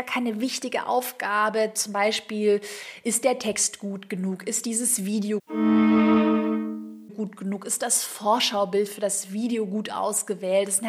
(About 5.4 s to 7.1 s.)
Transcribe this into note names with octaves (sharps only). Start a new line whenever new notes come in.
A3 D#4